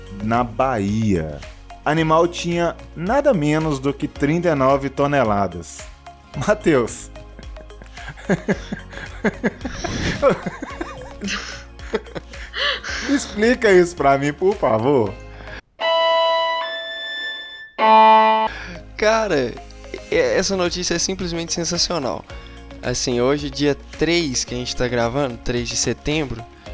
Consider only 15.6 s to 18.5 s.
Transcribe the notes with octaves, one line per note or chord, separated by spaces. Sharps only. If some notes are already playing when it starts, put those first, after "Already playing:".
E5 B5
A6
A3 B5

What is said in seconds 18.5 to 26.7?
Cara, essa notícia é simplesmente sensacional. Assim, hoje, dia 3 que a gente tá gravando, 3 de setembro,